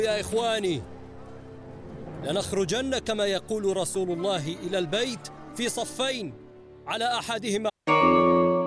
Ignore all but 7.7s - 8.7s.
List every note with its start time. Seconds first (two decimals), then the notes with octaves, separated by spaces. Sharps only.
7.87 D#3 A#3 C#5 D5
8.02 F2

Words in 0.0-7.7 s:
يا إخواني. لنخرجن كما يقول رسول الله إلى البيت في صفين على أحدهما